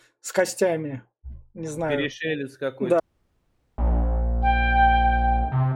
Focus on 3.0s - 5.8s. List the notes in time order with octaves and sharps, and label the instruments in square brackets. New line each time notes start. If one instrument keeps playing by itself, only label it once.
[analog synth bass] A#1
[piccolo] G5
[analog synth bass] C3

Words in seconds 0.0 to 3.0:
с костями, не знаю. Пришелец какой-то.